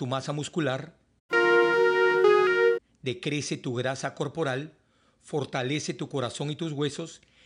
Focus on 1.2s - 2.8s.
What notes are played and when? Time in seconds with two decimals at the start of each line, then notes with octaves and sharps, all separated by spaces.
1.33 F4 A#4
1.79 F#4
2.24 G#4
2.47 A#4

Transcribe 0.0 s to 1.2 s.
masa muscular,